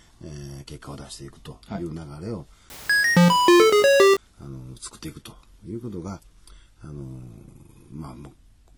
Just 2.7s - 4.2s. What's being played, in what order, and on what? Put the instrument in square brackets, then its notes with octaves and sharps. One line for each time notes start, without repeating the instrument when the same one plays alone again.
[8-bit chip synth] G#6
A#6
F3
B5
F4
A4
G#4
C#5
G4